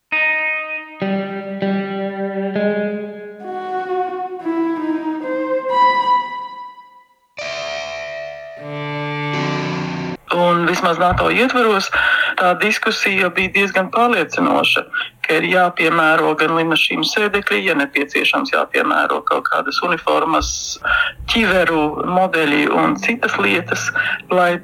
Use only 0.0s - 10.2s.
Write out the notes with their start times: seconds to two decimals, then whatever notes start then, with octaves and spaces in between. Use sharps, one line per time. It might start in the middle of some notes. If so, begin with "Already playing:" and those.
0.12 D#4
1.02 G3
1.62 G3
2.56 G#3
3.45 F#4
4.42 E4
4.80 D#4
5.24 C5
5.71 B5
7.39 D5 E5
8.61 D3
9.33 F3 C4 F#4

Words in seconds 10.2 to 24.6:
Un vismaz NATO ietvaros tā diskusija bija diezgan pārliecinoša, ka ir jāpiemēro gan lidmašīnu sēdekļi, ja nepieciešams, jāpiemēro kaut kādas uniformas, ķiveru modeļi un citas lietas, lai